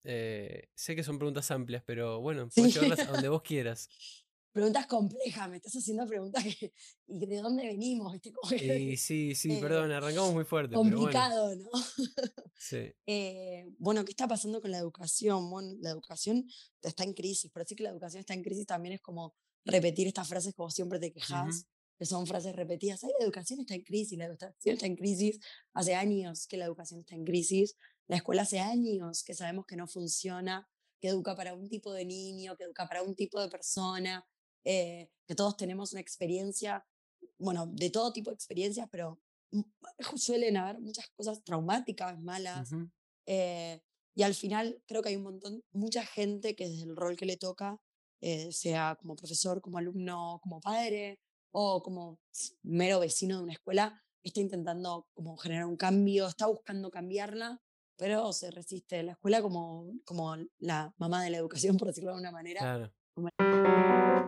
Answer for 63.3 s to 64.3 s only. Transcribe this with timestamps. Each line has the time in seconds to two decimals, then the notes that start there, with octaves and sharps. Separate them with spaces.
63.39 G3
63.53 G3
63.65 F#3
63.77 G3
63.90 B3
64.08 C4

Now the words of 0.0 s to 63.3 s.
Eh, sé que son preguntas amplias, pero bueno, puedes llevarlas a donde vos quieras. Preguntas complejas, me estás haciendo preguntas que, y de dónde venimos, ¿viste? sí, sí, sí, eh, perdón, arrancamos muy fuerte. Complicado, ¿no? Sí. Eh, bueno, ¿qué está pasando con la educación? Bueno, la educación está en crisis, pero sí que la educación está en crisis también es como repetir estas frases como siempre te quejas que son frases repetidas. Ay, la educación está en crisis, la educación está en crisis. Hace años que la educación está en crisis. La escuela hace años que sabemos que no funciona, que educa para un tipo de niño, que educa para un tipo de persona, eh, que todos tenemos una experiencia, bueno, de todo tipo de experiencias, pero suelen haber muchas cosas traumáticas, malas. Eh, y al final creo que hay un montón, mucha gente que desde el rol que le toca, eh, sea como profesor, como alumno, como padre, o como mero vecino de una escuela, está intentando como generar un cambio, está buscando cambiarla, pero se resiste. La escuela como, como la mamá de la educación, por decirlo de alguna manera, como